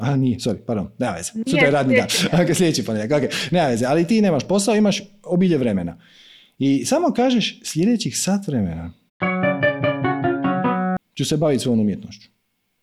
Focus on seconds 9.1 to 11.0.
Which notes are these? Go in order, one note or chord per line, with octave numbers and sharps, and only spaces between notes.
F#3 C#5
C#3 D5
C#3 D5
C#3 D5
C#3 F#4
C#3 F4
F#3 C#4
F#3 B3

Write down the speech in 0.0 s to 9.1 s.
A, nije, sorry, pardon, nema veze. Sutra je radni dan. Ok, sljedeći ponedjeljak, ok, nema veze. Ali ti nemaš posao, imaš obilje vremena. I samo kažeš, sljedećih sat vremena